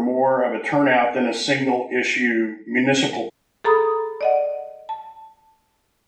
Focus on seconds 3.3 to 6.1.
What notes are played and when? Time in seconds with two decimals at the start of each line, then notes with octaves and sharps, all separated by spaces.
3.64 G#4 A4 A#5 B5 D#6
4.21 D5 D#5 F#5
4.89 A5